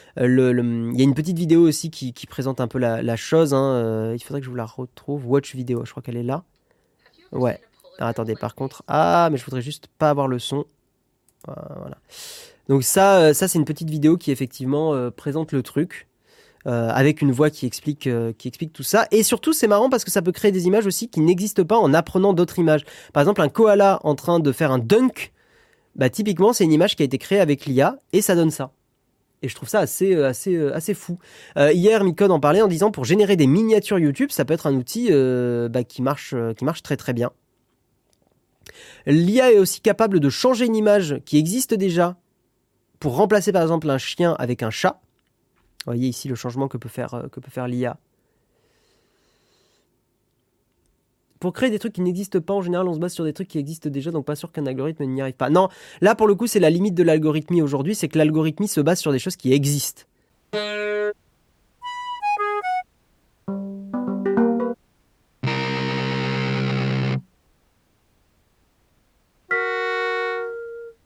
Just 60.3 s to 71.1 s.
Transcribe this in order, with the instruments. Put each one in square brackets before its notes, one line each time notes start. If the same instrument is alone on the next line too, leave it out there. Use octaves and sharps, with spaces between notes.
[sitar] G#3
[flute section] B5
G#5
G#4
F#5
[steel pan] G3
B3
G3
G4
A#3
B4
[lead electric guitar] C2 A#4
[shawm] F#4 [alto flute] A#4 [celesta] F6 B6